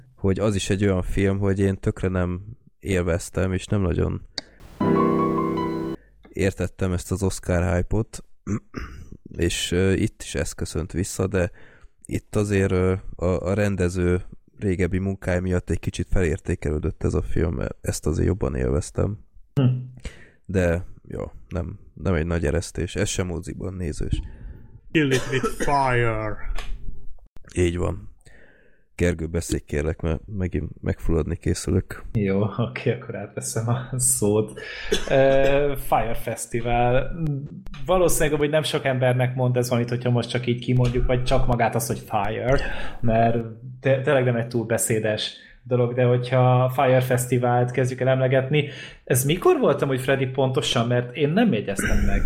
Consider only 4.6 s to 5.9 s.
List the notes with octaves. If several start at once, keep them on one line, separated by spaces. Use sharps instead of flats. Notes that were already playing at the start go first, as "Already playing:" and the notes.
G2 E3 G3 A#3 B5
C#6
C6
C#6
C6
B5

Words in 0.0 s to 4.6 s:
Hogy az is egy olyan film, hogy én tökre nem élveztem, és nem nagyon